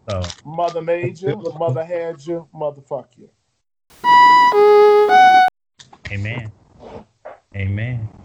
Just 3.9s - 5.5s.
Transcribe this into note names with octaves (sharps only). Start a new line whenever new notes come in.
B5
G#4
F#5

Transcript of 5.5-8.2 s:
amen. Amen.